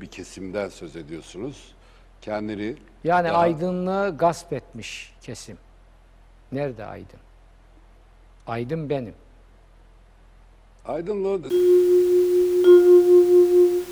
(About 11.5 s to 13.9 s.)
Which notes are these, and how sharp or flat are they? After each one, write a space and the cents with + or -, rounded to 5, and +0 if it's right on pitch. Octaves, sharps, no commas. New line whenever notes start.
F4 +45
F4 +30